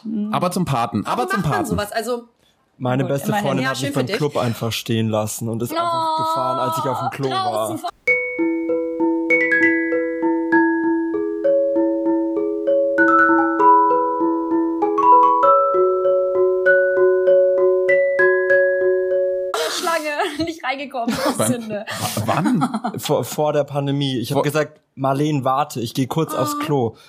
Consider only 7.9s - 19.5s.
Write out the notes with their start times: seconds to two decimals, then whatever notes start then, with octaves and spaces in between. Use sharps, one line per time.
8.07 B4 C#7
8.39 E4
8.69 B4
9.00 E4
9.30 B4 C#7
9.41 B6
9.52 G#6
9.61 E4 B6
9.92 B4
10.22 E4
10.52 E4 G#6
10.84 E4
11.14 G#4
11.44 C#5
11.76 E4
12.06 E4
12.37 G#4
12.67 C#5
12.98 E4 F#6
13.08 E6
13.19 F#6
13.29 E4
13.38 G#5
13.59 G#4 B5
13.90 B4
14.20 E4
14.51 E4
14.82 G#4 G#5
14.98 C#6
15.03 B5
15.12 B4
15.23 C#6
15.43 C#5 E6
15.74 F#4
16.05 C#5
16.35 F#4
16.66 C#5 F#6
16.97 F#4
17.27 C#5
17.58 F#4
17.88 C#5 B6
18.19 F#4 G#6
18.50 C#5 G#6
18.81 F#4
19.11 C#5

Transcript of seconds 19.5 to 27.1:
vor der Schlange, nicht reingekommen. Beim, wann? Vor, vor der Pandemie. Ich habe gesagt, Marleen, warte, ich gehe kurz aufs Klo.